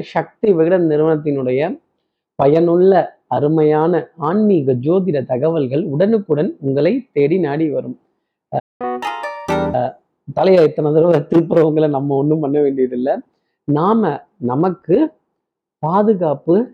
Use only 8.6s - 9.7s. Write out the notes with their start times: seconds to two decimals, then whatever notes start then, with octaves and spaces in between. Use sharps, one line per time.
8.81 B3 F#4
9.02 F4 G#4 A4 A#5
9.23 D5
9.48 E2 G3 D4 G4 A4 A#4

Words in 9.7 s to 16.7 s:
தலையை இத்தனை தடவை திருப்புறவங்களை நம்ம ஒன்றும் பண்ண வேண்டியதில்லை. நாம நமக்கு பாதுகாப்பு